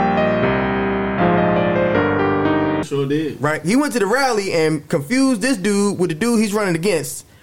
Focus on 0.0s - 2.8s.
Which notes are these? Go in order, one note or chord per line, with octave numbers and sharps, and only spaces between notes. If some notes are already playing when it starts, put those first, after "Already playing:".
Already playing: A#1 A#2 G3 G5
D#5
C2 C3 G3
A#1 G#2 F3 G#3 F5
D#5
D5
C5
G1 G2 D3 A#4
G4
D#4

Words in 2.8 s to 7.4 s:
Sure did. Right. He went to the rally and confused this dude with the dude he's running against,